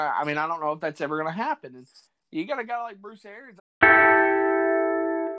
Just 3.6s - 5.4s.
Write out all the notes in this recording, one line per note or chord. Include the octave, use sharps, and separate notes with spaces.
E4 G4 A4